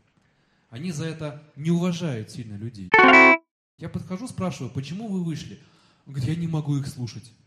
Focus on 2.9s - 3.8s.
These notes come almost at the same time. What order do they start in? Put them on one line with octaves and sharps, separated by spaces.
A4 F#4 C4 F5 E4